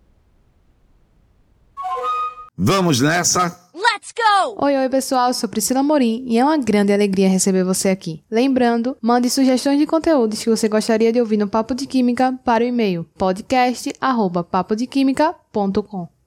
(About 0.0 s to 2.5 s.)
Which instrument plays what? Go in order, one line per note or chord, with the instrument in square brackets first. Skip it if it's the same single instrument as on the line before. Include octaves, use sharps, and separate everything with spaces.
[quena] C#6
F#5
C6
B4
D#6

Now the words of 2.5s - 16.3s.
Vamos nessa? Let's go! Oi, oi, pessoal, eu sou Priscila Morim e é uma grande alegria receber você aqui. Lembrando, mande sugestões de conteúdos que você gostaria de ouvir no Papo de Química para o e-mail podcast@papodequimica.com.